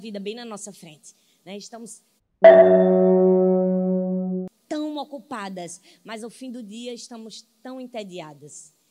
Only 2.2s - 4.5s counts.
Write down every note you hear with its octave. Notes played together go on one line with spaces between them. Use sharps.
F#3 E5